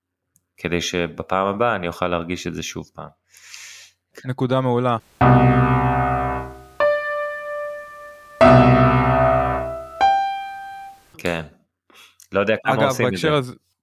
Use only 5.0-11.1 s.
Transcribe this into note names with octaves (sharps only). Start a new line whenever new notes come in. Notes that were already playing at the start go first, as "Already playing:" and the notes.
C2 B2
D5
C2 B2 E5
G5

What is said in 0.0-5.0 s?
כדי שבפעם הבאה אני אוכל להרגיש את זה שוב פעם. נקודה מעולה.